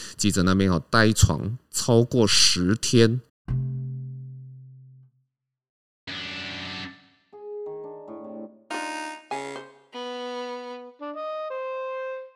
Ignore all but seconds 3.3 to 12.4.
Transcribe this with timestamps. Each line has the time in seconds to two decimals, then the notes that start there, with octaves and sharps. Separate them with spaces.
3.48 C3 A3
6.08 F#2 D4
7.33 G#4
7.66 D#3
7.84 D4
8.08 A2
8.24 C3
8.71 D4 D#4 F4
9.31 C#3 G#5
9.56 C5
9.93 B3
11.01 D4
11.16 D#5
11.50 C5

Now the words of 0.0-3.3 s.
急诊那边啊待床超过十天。